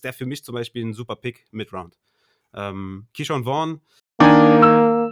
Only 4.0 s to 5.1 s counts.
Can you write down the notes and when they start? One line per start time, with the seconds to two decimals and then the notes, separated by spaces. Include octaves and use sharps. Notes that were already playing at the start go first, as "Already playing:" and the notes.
4.20 D#3 A#3 D4 G#5
4.62 E6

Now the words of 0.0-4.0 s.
der für mich zum Beispiel ein super Pick mit Round. Ähm, Keyshawn Vaughn